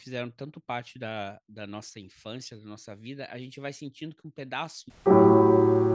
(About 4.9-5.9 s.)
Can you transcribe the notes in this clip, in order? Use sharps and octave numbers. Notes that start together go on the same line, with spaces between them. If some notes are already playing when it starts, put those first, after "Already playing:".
A2 F#3 G4